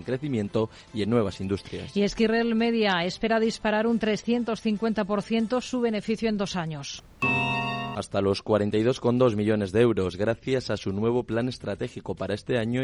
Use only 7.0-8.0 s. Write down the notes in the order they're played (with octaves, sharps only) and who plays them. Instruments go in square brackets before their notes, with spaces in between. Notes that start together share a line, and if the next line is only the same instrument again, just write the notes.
[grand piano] C3 G#3 B3 [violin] F5 A#5 [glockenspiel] C#6 [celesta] E7